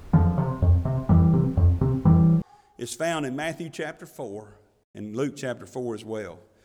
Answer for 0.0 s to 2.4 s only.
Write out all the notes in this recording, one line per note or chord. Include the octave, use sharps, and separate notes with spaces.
F2 D3 F3
C3
F2
C3
F2 E3 G3
C3
F2
C3
F2 E3 G3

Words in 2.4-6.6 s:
is found in Matthew chapter 4 and Luke chapter 4 as well.